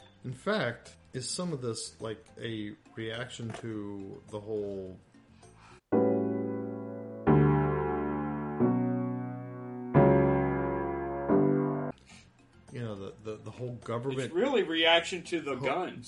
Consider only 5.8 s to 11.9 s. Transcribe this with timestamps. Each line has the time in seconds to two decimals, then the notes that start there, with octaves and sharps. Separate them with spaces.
5.92 A2 G3 C#4 F#4 B4
7.27 D2 D3 G3
8.60 B2 F#3 C#4 F#4
9.94 C#2 C#3 F#3
11.29 G1 G2 D3 G3 B3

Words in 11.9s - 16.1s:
you know, the the, the whole government It's really reaction to the guns.